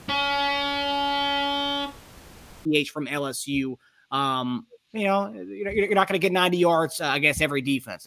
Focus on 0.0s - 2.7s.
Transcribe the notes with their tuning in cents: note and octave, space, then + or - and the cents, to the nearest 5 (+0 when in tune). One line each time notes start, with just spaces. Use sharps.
C#4 +35